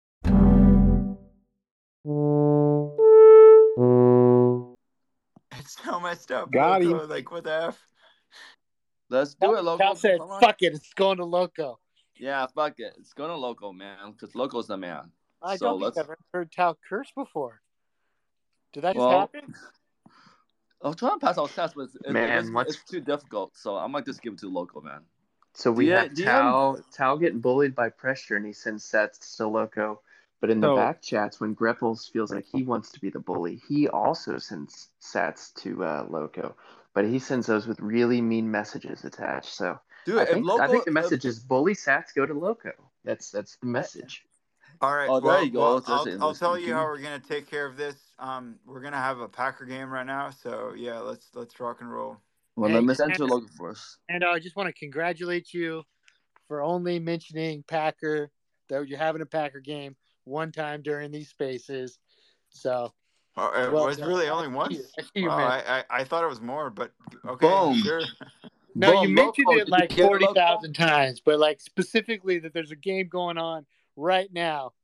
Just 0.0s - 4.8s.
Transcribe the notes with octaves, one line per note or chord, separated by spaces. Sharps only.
F1 E2 G3 B3
D3
A4
B2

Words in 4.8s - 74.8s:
It's so messed up. Got Loco. him. Like what the f? Let's do it, Loco. Cal said, Come on. fuck it, it's going to loco. Yeah, fuck it. It's going to Loco, man, because Loco's the man. I So don't think let's- I've ever heard Tal curse before. Did that just Well, happen? I'm trying to pass out stats, but it's, it- Man, it's, what's- it's too difficult. So I might just give it to Loco, man. So we Yeah, have do you- Tao Tao getting bullied by pressure, and he sends sats to Loco. But in the So- back chats, when Grepples feels like he wants to be the bully, he also sends sats to uh, Loco. But he sends those with really mean messages attached. So Dude, I think, Loco, I think the if- message is bully sats go to Loco. That's that's the message. All right. Oh, there well, you go. well, I'll. I'll tell you how we're gonna take care of this. Um, we're gonna have a Packer game right now, so yeah, let's let's rock and roll. well, let me send to and- Loco first. And I just want to congratulate you for only mentioning Packer, that you're having a Packer game one time during these spaces. So, Oh, it Well was done. really only see once. I see you, Wow. I, I I thought it was more, but okay, Boom. sure. no, Boom, you mentioned local. it like get it, local? 40,000 times, but like specifically that there's a game going on right now.